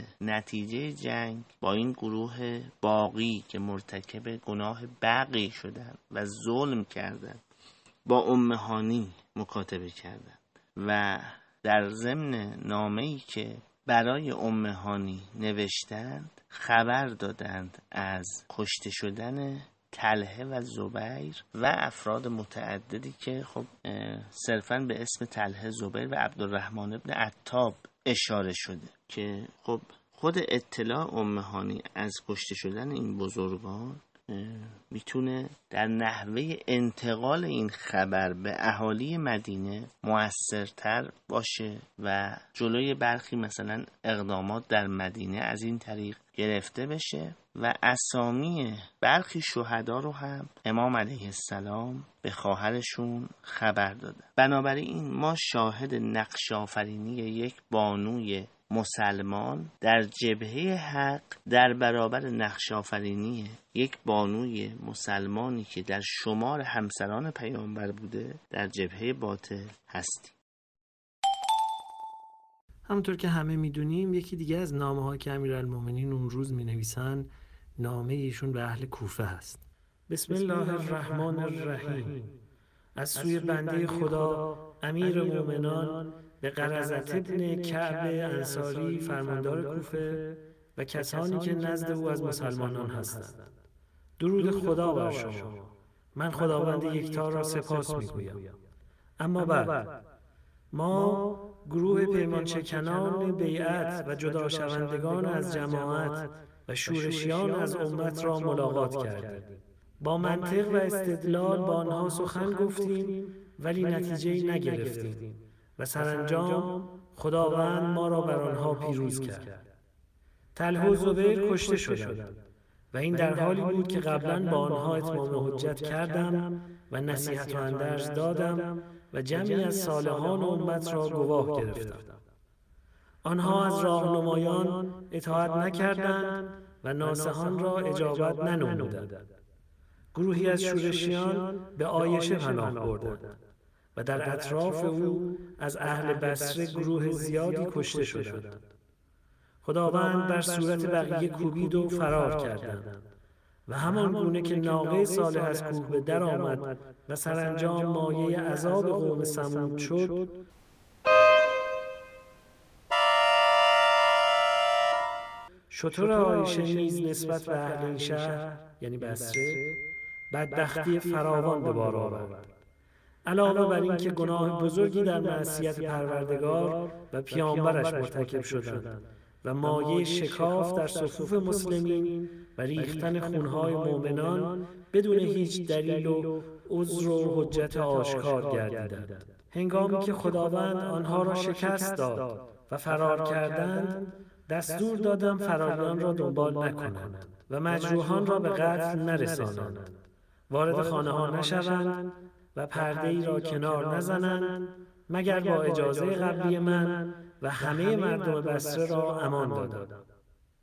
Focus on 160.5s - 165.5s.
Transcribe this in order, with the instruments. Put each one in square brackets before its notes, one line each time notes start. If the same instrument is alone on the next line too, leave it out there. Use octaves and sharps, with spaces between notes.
[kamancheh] C5 [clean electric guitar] D#5
[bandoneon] D5 E5 F5 A#5 B5